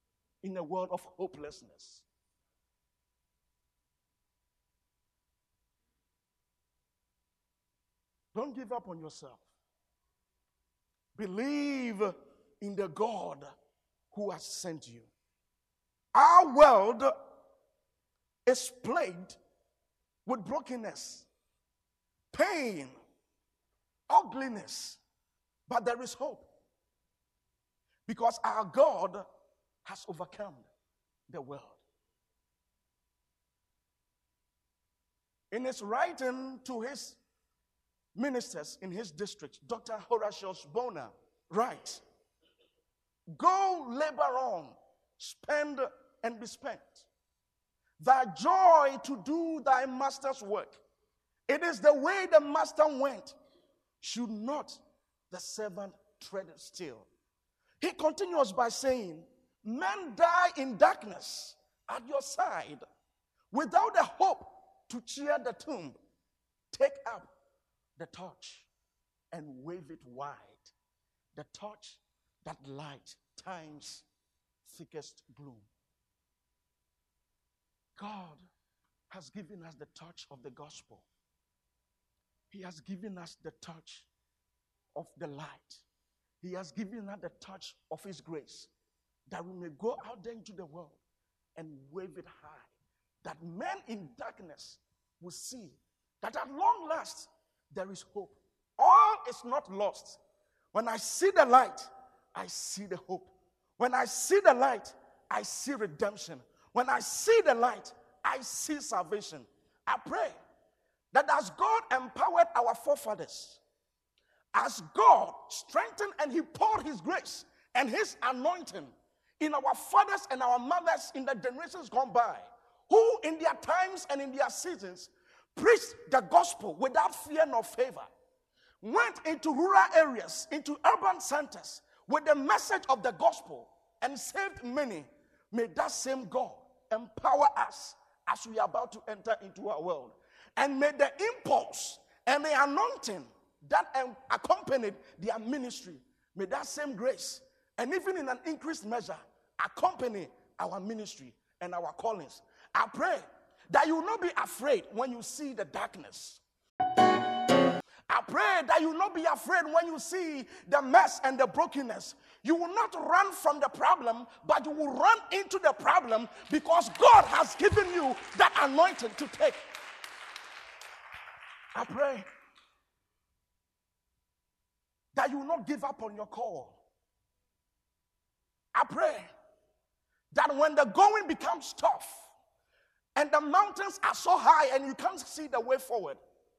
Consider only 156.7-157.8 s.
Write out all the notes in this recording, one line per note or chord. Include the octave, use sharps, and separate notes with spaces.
F#5
A#2 G#3 D#4 F#4 F#5
F2 C#3 F3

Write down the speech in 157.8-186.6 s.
I pray that you will not be afraid when you see the mess and the brokenness. You will not run from the problem, but you will run into the problem because God has given you that anointing to take. I pray that you will not give up on your call. I pray that when the going becomes tough, and the mountains are so high and you can't see the way forward.